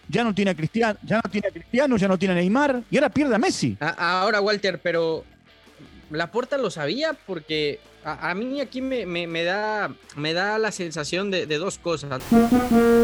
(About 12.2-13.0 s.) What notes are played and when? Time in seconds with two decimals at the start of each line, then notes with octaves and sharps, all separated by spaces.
12.32 A#3
12.52 B3
12.71 A#3